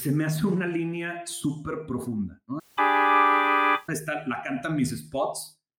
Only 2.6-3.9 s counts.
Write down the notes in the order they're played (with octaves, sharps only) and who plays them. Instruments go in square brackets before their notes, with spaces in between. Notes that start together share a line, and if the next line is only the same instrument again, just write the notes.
[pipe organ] D4 G4 G#4 G#5 B5 D6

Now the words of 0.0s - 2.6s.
se me hace una línea súper profunda, ¿no?